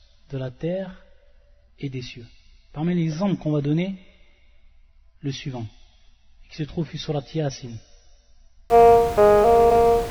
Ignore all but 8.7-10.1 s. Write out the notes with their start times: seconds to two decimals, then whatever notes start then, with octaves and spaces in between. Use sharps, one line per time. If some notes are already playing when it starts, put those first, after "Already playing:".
Already playing: A#3
9.17 G#3
9.45 A#3
9.71 A#3